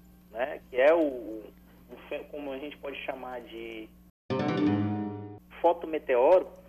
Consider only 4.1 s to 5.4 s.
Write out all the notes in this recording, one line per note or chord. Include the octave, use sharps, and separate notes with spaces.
C3
D3
E3
D3
G#2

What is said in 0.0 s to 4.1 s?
né, que é o, como a gente pode chamar de